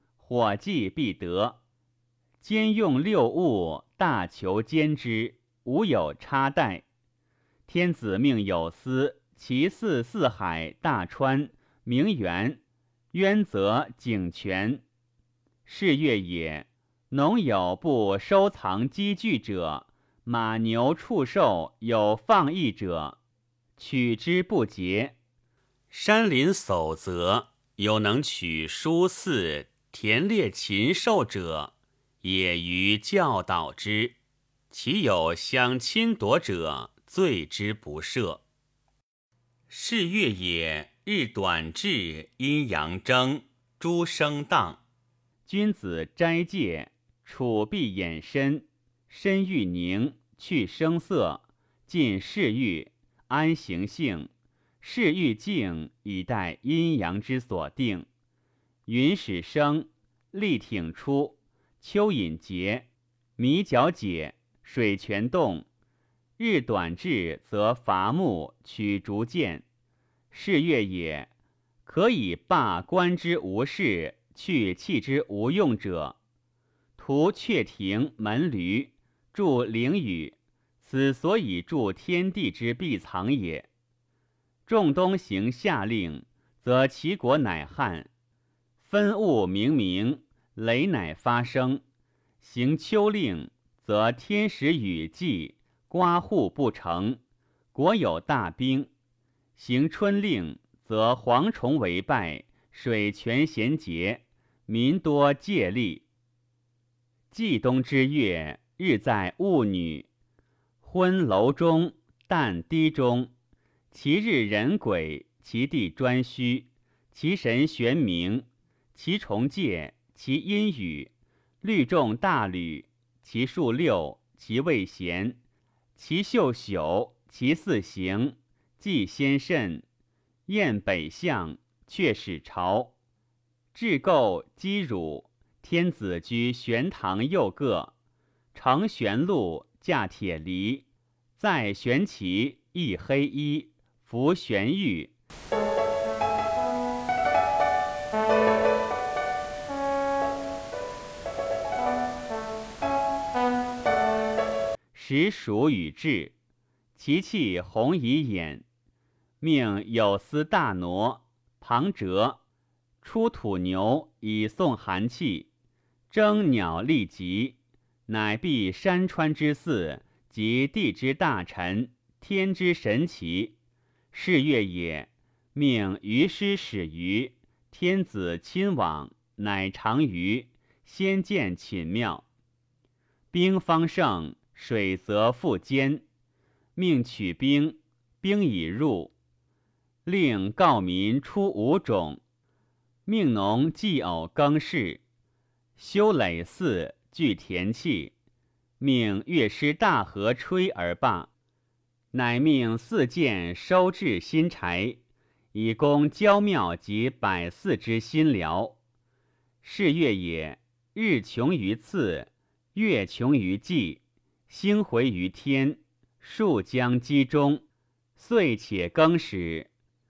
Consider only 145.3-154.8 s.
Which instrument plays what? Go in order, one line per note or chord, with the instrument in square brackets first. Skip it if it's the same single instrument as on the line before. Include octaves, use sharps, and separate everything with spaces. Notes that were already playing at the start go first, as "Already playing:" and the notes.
[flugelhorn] G#3 [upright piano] A4 C#5
[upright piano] C#5 E5
[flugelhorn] A3
[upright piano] E5 G#5
E5 G#5
[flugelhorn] B3
[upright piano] F#5
E5
D5 F#5
E5 G#5
D5 F#5
[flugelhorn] A3
[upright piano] B4 D5
D5
A4 C#5
E5
B4 D5
D5 F#5
D5 F#5
[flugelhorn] C#4
[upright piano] C#5 E5
B4 D5
C#5 E5
C#5 E5
C#5 E5
G#5
F#5
[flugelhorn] B3 [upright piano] E5
[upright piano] D5 F#5
[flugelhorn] A3
[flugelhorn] C#4 [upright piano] E5 G#5
[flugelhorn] B3
[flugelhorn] A3 [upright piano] D5 F#5
[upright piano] C#5 E5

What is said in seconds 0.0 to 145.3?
火祭必得。兼用六物，大求兼之，无有差待。天子命有司。其四四海大川名园渊泽井泉是月也。农有不收藏积聚者，马牛畜兽有放逸者，取之不竭。山林叟则有能取书肆田猎禽兽者，也于教导之。其有相侵夺者，罪之不赦。是月也，日短至，阴阳争，诸生荡。君子斋戒，处必掩身，身欲宁，去声色，尽视欲，安行性，是欲静，以待阴阳之所定。云始生，力挺出，蚯蚓结，米角解，水泉动。日短至，则伐木，取竹剑。是月也，可以罢官之无事，去弃之无用者。图阙庭门闾，筑陵宇，此所以助天地之必藏也。仲冬行夏令，则其国乃旱。分物明明，雷乃发生；行秋令，则天时雨季，刮户不成，国有大兵；行春令，则蝗虫为败，水泉咸竭，民多戒利。季冬之月，日在戊女，昏楼中，旦低中，其日人鬼，其地专虚，其神玄冥。其虫介，其阴雨，律众大吕，其数六，其位咸，其秀朽，其四行，既先甚，燕北向，却始朝，至构积汝，天子居玄堂右各，乘玄鹿，驾铁犁，在玄旗，一黑衣，服玄玉，